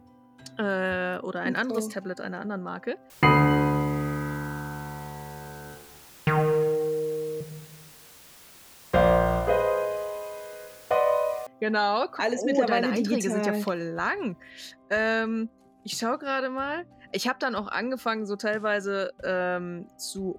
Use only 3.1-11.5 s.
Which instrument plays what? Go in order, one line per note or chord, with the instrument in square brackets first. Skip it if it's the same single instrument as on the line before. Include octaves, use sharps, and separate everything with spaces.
[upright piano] D2 B5 D#6 C7 F#7
[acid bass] D#3
[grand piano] A#1 C5 D5 F5
G#4 B4 C5 D#5
B4 D5 D#5 F#5 B5 C6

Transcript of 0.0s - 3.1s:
Äh, oder ein anderes Tablet einer anderen Marke.